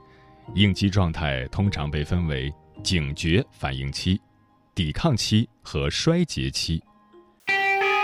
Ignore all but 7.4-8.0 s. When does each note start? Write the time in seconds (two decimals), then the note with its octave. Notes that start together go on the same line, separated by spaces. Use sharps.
7.49 G4
7.81 G#4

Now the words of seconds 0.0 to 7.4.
应激状态通常被分为警觉反应期、抵抗期和衰竭期。